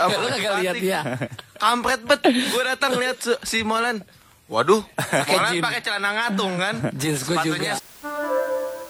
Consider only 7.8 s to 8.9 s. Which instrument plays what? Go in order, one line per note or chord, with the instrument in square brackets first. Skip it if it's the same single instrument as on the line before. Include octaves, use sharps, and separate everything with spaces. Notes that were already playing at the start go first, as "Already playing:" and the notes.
[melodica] D4
[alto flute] D5
[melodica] E4
[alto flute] C5